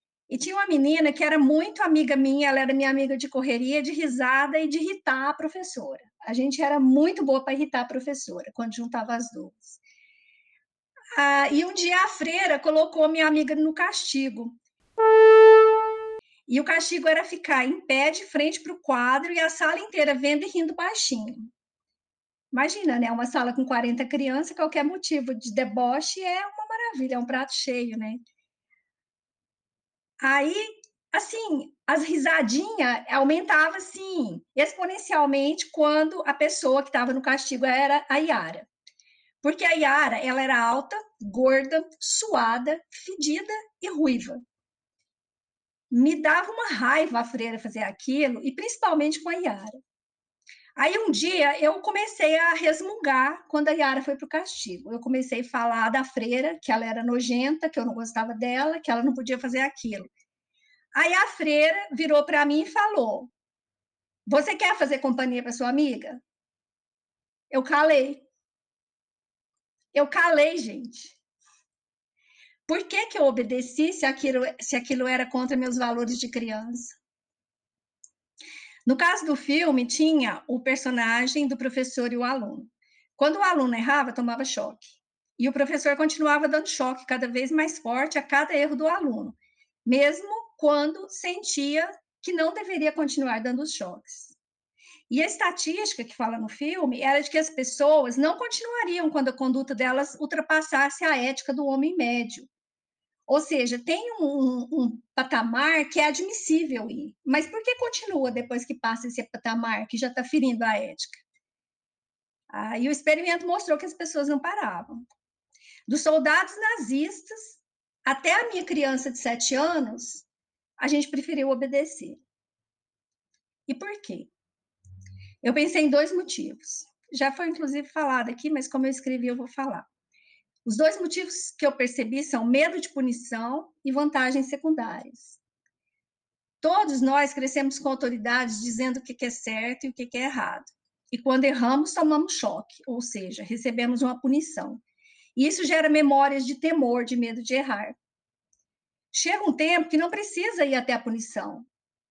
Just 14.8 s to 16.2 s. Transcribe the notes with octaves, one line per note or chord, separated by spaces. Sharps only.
A4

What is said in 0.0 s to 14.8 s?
E tinha uma menina que era muito amiga minha, ela era minha amiga de correria, de risada e de irritar a professora. A gente era muito boa para irritar a professora, quando juntava as duas. Ah, e um dia a freira colocou minha amiga no castigo.